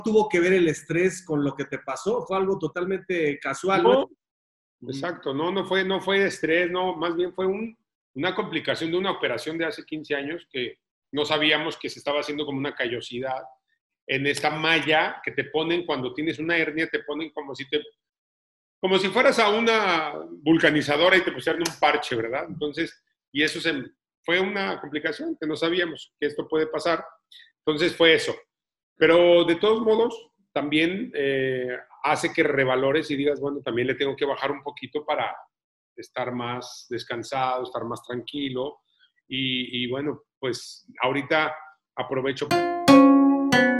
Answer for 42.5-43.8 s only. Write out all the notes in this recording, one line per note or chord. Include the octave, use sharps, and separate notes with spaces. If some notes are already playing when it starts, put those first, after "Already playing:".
F4
C#4
B3